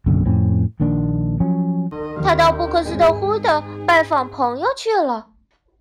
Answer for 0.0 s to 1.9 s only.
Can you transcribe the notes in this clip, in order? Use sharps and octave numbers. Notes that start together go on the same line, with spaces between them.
F#1 B1 F#2 D3
F2 A2 C4 C#4
A#1 D#3 A#3 D4
F3 F#3 C#4